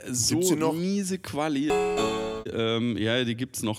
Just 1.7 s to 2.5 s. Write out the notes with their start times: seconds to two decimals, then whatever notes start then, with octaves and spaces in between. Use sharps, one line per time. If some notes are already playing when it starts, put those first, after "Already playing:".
Already playing: F#3 E4 G#4
1.97 A2 A3 C#4